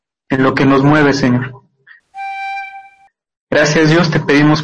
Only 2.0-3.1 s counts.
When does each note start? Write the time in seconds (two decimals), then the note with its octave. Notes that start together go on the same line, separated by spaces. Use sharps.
2.15 G5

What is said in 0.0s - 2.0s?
en lo que nos mueve, Señor.